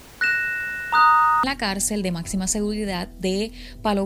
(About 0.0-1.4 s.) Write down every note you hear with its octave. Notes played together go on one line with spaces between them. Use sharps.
F#6 A#6 E7
A#5 D#6 F#6